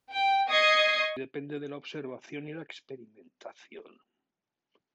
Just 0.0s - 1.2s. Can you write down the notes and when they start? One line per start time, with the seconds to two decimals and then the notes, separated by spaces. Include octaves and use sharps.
0.10 G5
0.50 D#5 C#6 D#6 G#6 C7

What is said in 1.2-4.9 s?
depende de la observación y la experimentación